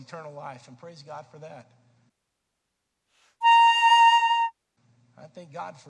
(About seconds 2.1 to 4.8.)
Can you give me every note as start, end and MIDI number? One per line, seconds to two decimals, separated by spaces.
3.42 4.44 82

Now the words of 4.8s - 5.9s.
I thank God for